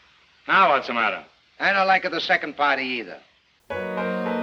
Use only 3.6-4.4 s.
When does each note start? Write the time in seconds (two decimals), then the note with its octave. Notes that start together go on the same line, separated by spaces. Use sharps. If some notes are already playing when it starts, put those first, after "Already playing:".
3.70 F#3 A#3 D#4 B4 C#5
3.97 A#4 C5
4.26 A4 B4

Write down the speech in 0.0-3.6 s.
Now what's the matter? I don't like it the second party either.